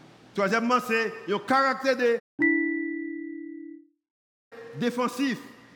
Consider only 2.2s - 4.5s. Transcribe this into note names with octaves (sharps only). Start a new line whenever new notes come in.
D4 E4 B6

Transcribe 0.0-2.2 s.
Troisièmement, c'est un caractère